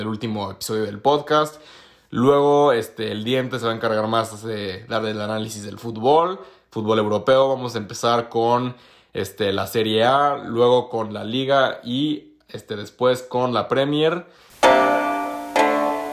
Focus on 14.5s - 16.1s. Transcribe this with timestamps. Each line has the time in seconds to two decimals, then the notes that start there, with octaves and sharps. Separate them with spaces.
14.63 C3 G3 A#3 D4
15.56 D3 A3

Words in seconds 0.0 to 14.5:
el último episodio del podcast. Luego, este, el diente se va a encargar más de dar el análisis del fútbol, fútbol europeo. Vamos a empezar con este, la Serie A, luego con la Liga y este, después con la Premier.